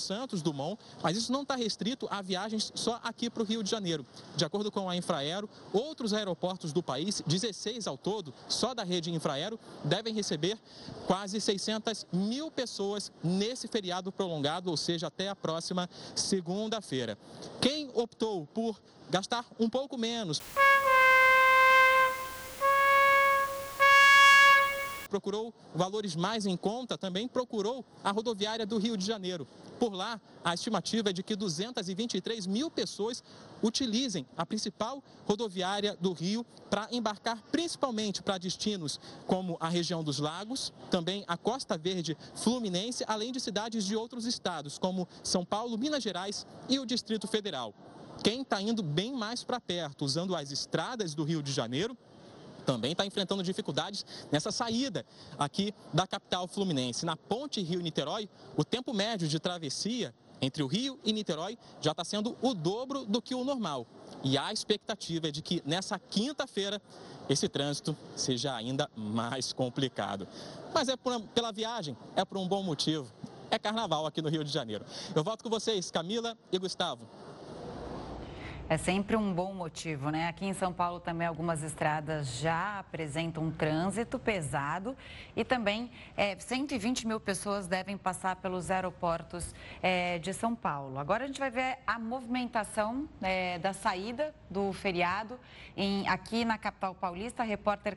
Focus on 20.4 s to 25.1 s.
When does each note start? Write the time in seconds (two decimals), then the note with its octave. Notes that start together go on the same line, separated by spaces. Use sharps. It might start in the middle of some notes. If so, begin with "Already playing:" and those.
20.57 C#5
20.86 C5
22.63 C#5
23.81 C#5